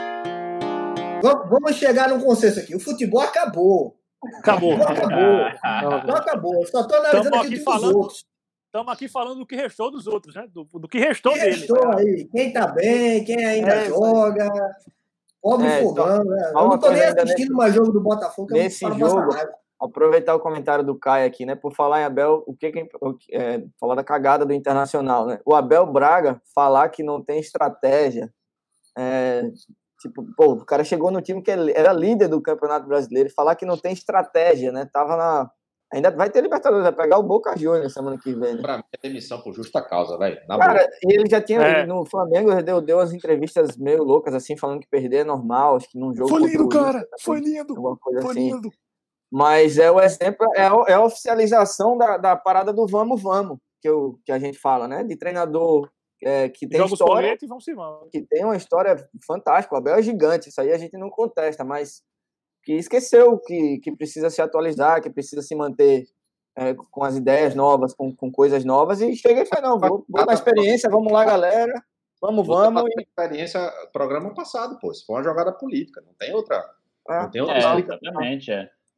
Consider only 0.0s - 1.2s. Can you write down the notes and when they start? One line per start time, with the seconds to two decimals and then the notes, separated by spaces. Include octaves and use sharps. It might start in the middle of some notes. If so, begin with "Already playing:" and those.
Already playing: A#3 F4 G#4 D5
0.25 F3
0.61 G#3 D4
0.96 F3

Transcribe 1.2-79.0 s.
vamos chegar num consenso aqui. O futebol acabou. Acabou. Acabou. Não acabou. Só estou analisando aqui, aqui falando, outros. Estamos aqui falando do que restou dos outros, né? Do, do que restou quem dele. Restou né? aí. Quem tá bem, quem ainda é, joga. Pobre é, fogão, então, né? Eu não tô nem assistindo nesse, mais jogo do Botafogo. Nesse jogo, aproveitar o comentário do Caio aqui, né? Por falar em Abel, o que, que é, falar da cagada do Internacional, né? O Abel Braga falar que não tem estratégia é, Tipo, pô, o cara chegou no time que era líder do Campeonato Brasileiro e falar que não tem estratégia, né? Tava na. Ainda vai ter Libertadores, vai pegar o Boca Juniors semana que vem. Né? Pra mim é demissão por justa causa, velho. Cara, e ele já tinha. É. No Flamengo, ele deu, deu as entrevistas meio loucas, assim, falando que perder é normal, acho que num jogo. Foi lindo, cara! Foi lindo! Foi assim. lindo! Mas é o exemplo, é a, é a oficialização da, da parada do vamos, vamos, que, eu, que a gente fala, né? De treinador é, que tem Jogos história, e vão se vão. que tem uma história fantástica. O Abel é gigante, isso aí a gente não contesta, mas que esqueceu que, que precisa se atualizar, que precisa se manter é, com as ideias novas, com, com coisas novas, e chega e fala, não, vou, vou dar experiência, vamos lá, galera, vamos, vamos. E... Experiência, programa passado, pô, isso foi uma jogada política, não tem outra. É, não tem outra é, exatamente, é.